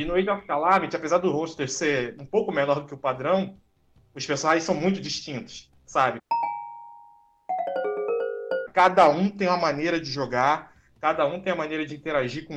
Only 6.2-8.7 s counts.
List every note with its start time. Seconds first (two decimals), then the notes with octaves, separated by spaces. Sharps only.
6.31 A#5
6.43 G#5
7.49 F#5
7.59 F5
7.67 C#5
7.76 C5
7.84 G#4
7.97 G#4
8.08 A#4
8.20 C5
8.51 C5